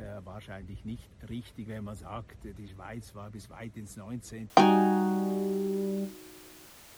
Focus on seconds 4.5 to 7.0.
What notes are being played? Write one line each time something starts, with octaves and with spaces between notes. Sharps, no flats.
G3 D#4 F#4 G5 G#5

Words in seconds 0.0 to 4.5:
äh, wahrscheinlich nicht richtig, wenn man sagt, die Schweiz war bis weit ins 19.